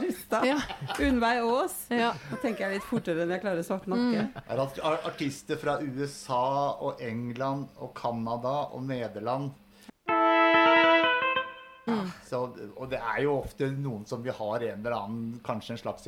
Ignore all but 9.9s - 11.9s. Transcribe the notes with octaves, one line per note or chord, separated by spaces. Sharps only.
E4 A4
A4
A#4
A#4
B4
B4
C5
C5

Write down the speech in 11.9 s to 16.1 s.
Så, og det er jo ofte noen som vi har en eller annen kanskje en slags